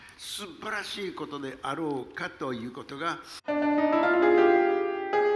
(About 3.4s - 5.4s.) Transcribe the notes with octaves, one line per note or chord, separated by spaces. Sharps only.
D4
D4
D#4
E4
F4
F4
G#4
G4
G#4